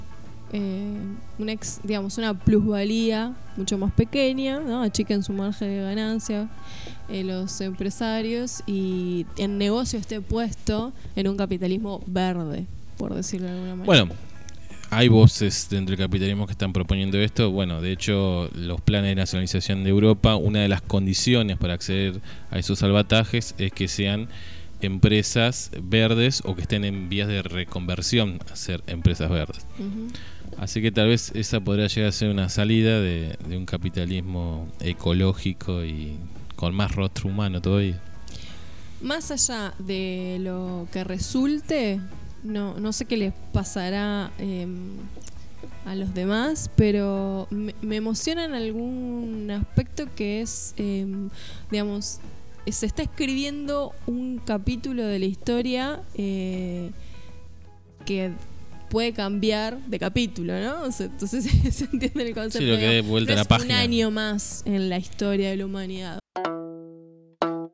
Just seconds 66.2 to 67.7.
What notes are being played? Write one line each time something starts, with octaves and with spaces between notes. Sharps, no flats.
F#3
E3
E3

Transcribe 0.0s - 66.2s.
eh, una ex- digamos, una plusvalía mucho más pequeña, ¿no? achiquen su margen de ganancia eh, los empresarios y el negocio esté puesto en un capitalismo verde, por decirlo de alguna manera. Bueno, hay voces dentro del capitalismo que están proponiendo esto. Bueno, de hecho, los planes de nacionalización de Europa, una de las condiciones para acceder a esos salvatajes es que sean empresas verdes o que estén en vías de reconversión a ser empresas verdes. Así que tal vez esa podría llegar a ser una salida de, un capitalismo ecológico y con más rostro humano todavía. Más allá de lo que resulte, no, no sé qué les pasará eh, a los demás, pero me, me emociona en algún aspecto que es, eh, digamos, se está escribiendo un capítulo de la historia eh, que puede cambiar de capítulo, ¿no? O sea, entonces se entiende el concepto. Sí, lo que vuelta no la página. Un año más en la historia de la humanidad.